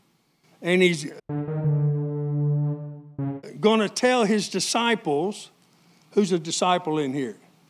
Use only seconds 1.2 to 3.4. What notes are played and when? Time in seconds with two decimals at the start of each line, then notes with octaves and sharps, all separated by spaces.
1.29 D3
1.48 D#3
1.64 D3
3.19 C#3